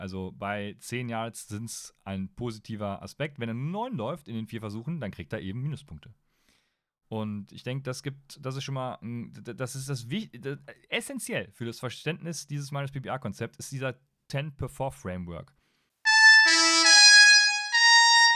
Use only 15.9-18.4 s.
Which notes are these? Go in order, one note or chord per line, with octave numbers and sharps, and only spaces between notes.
A5
E4
G#5
A#5